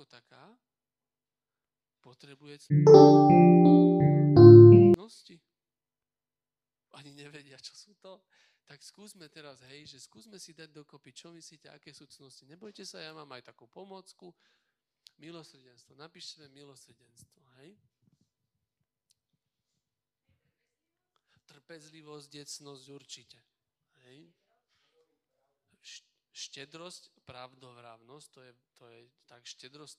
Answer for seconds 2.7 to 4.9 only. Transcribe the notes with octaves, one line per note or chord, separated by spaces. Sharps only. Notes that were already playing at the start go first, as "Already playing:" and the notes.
Already playing: D3 F3
A4
D4 G4
F3
D4
D3
A2 F4
G3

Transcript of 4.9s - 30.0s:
cnosti ani nevedia, čo sú to, tak skúsme teraz, hej, že skúsme si dať dokopy, čo myslíte, aké sú cnosti. Nebojte sa, ja mám aj takú pomocku. Milosrdenstvo. Napíšeme milosrdenstvo, hej. Trpezlivosť, decnosť určite. Hej. Štedrosť, pravdovravnosť, to je, to je tak štedrosť